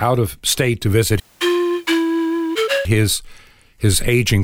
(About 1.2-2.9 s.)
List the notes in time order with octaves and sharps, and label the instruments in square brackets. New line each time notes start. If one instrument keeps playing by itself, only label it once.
[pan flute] F4
E4
A4
C#5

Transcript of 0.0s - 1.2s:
out of state to visit